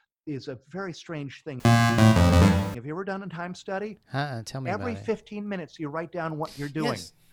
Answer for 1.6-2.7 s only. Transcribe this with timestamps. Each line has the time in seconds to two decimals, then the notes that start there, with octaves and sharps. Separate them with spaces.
1.65 A#2
1.98 A2
2.16 F2
2.33 F2
2.42 G2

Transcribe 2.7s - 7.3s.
Have you ever done a time study? Uh-uh, tell me Every about 15 minutes, you write down what you're doing, Yes.